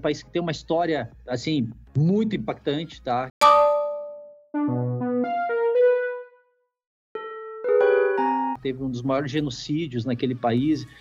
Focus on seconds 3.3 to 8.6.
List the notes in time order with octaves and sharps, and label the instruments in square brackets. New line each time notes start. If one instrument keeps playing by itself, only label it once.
[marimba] D5 A5 D6 D#6
[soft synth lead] D4
B2
B3
F5
A#4
B4
[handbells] A4
G#4 A#4 B4
G4 C#5 G5 B5 F#6
C4 G#5 A#5